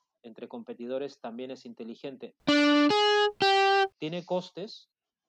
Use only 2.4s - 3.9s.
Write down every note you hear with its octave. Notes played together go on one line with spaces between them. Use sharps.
D4
G#4
G4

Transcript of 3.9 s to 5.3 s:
Tiene costes,